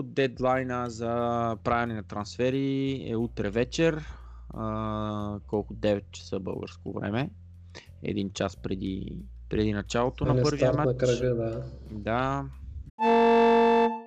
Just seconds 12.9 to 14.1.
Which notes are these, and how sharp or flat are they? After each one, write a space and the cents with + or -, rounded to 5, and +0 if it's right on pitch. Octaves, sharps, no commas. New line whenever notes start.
A#3 -10 A5 +0